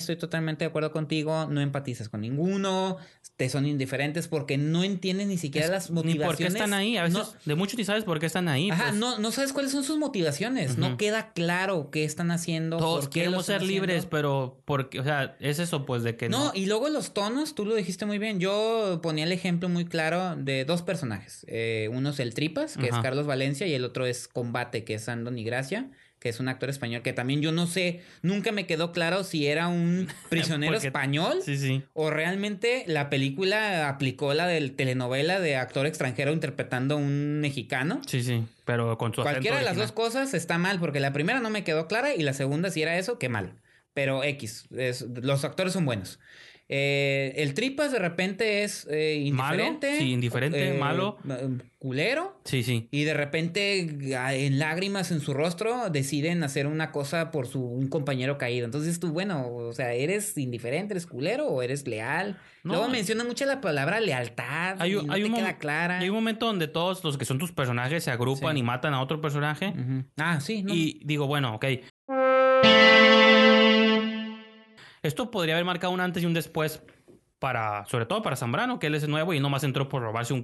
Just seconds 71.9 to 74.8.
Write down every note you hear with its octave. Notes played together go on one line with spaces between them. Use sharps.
C4
A3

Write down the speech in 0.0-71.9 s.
estoy totalmente de acuerdo contigo, no empatizas con ninguno, te son indiferentes porque no entiendes ni siquiera las Ni motivaciones. por qué están ahí. A veces, No- de muchos ni sabes por qué están ahí. Ajá, pues. no, no sabes cuáles son sus motivaciones, no queda claro qué están haciendo. Todos por qué lo queremos ser libres, haciendo. pero porque, o sea, es eso, pues, de que No, no. y luego los tonos, tú lo dijiste muy bien. Yo ponía el ejemplo muy claro de dos personajes. Eh, uno es el Tripas, que es Carlos Valencia, y el otro es Combate, que es Andoni Gracia, que es un actor español que también yo no sé, nunca me quedó claro si era un prisionero Porque- español Sí, sí. o realmente la película aplicó la del telenovela de actor extranjero interpretando a un mexicano. Sí, sí. Pero con su Cualquiera de las original. dos cosas está mal, porque la primera no me quedó clara y la segunda, si era eso, qué mal. Pero X, es- los actores son buenos. Eh, el Tripas de repente es eh, indiferente. Malo, sí, indiferente, malo. eh, Culero. Sí, sí. Y de repente, ah, en lágrimas en su rostro, deciden hacer una cosa por su un compañero caído. Entonces tú, bueno, o sea, ¿eres indiferente, eres culero o eres leal? No. Luego menciona mucho la palabra lealtad. Hay, y un- no hay te un queda mom- clara. hay un momento donde todos los que son tus personajes se agrupan Sí. y matan a otro personaje. Ah, sí, no. Y digo, bueno, ok,